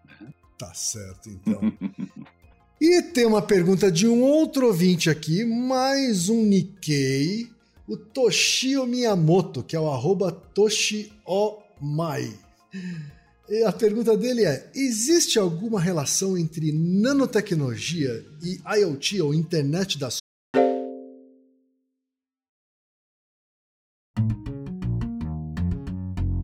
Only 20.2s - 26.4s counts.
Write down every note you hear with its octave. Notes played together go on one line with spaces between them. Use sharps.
C4 G4 A4 C5 D5 F5
A2
D#4
C#3
F#3
A#1
A#3
D#2
F2
C#3
F#2
F1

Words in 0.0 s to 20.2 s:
Né? Tá certo, então. e tem uma pergunta de um outro ouvinte aqui, mais um Nikkei o Toshio Miyamoto, que é o arroba Toshiomai. E a pergunta dele é: existe alguma relação entre nanotecnologia e IoT ou Internet das